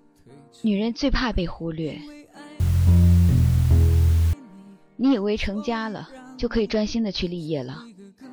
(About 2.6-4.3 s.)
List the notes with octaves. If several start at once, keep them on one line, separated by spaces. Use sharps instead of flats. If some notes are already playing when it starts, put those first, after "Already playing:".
Already playing: F1
F2
E1
E2